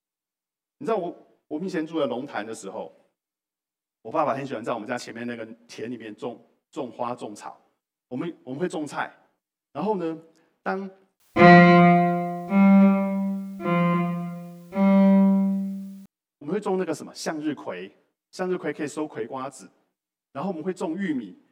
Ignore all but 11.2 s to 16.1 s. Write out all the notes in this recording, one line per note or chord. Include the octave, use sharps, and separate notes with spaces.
F3
G3
F3
G3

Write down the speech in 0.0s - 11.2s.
你知道我我以前住在龙潭的时候，我爸爸很喜欢在我们家前面那个田里面种种花种草。我们我们会种菜，然后呢，当